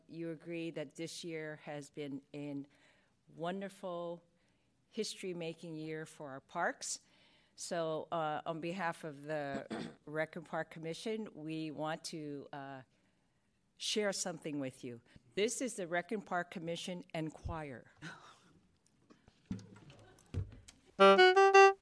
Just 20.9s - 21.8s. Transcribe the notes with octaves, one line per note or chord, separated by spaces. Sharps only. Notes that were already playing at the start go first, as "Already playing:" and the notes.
G3
F#4
G4
G4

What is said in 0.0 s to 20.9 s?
you agree that this year has been a wonderful, history-making year for our parks. So, uh, on behalf of the Rec Park Commission, we want to uh, share something with you. This is the Rec and Park Commission and Choir.